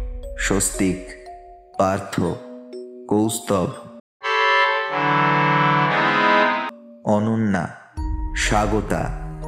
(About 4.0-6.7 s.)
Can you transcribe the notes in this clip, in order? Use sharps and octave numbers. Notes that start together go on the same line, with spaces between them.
G4 A4 C#5 B5 C6
D3 E3 F#3
G#3 B3 C4 D#4 E4 G#4